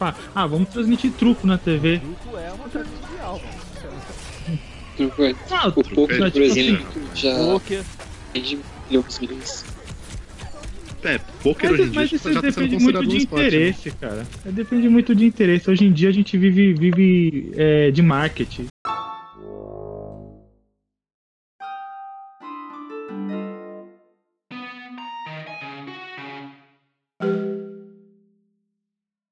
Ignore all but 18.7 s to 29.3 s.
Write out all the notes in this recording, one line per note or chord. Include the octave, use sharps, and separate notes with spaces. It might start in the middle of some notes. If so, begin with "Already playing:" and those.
A5 C#6 E6
G#1
G5 D#6 F6
D4 E4 C6 D#6
D4 D6
A4
G3 B3 D4
F4 A4 D#5
B3
A#5
D#3
G#5
C#3
F#4
C#3
F3 G#3 G4 B4